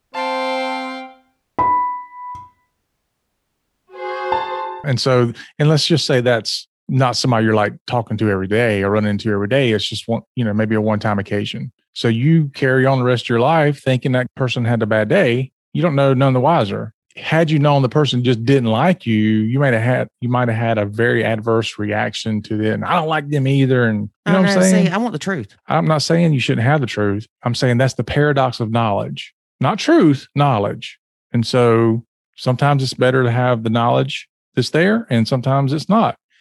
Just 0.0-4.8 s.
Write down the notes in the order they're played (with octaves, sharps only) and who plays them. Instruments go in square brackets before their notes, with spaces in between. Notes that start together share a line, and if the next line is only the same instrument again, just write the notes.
[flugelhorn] C4 [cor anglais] C5 [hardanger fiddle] F5 G5 [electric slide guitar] A5
[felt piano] B5
[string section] F#4 G#4 C5
[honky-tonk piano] A5